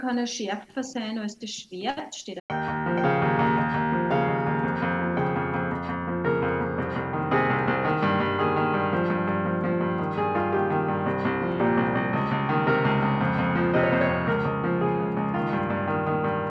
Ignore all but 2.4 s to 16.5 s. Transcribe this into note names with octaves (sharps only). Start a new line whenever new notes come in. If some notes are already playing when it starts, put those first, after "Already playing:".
D#2 G5
D#2
F3
G5
C#3 F5
D#2
D#2
D#2
D#2
F3
C#3 F5
D#2
D#2
F2
F2
F3
C#3 G5
F2
F2
F2
F2
F3
C#3 A#4
F2
F2
C2
C2
D#3
C3 G#4
C2
C2
D#3
G2
G2
D#3 G#4
D#3
G2
F3
G2
G2
F3
F3
G2
D#3
G2 G#4
G2 F4
D#3 G4
D#3
G2
C2
C2
F3
A#2 G4
C2
C2
C#2
C#2
D#3
C3 A#4
C#2
C#2
F2
F2
F3
C3 D#5
C#5
F2 C5
C#5
F2
C#2 A#4
C#2
F3
C#3 G#4
C#2
C#2
D#3 F4
G2
G2
D#3
D#3
G2